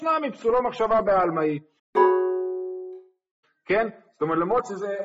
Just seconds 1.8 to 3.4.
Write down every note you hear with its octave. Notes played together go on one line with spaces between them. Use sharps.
F#4 G#4 C#5 B5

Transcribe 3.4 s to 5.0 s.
כן? זאת אומרת, למרות שזה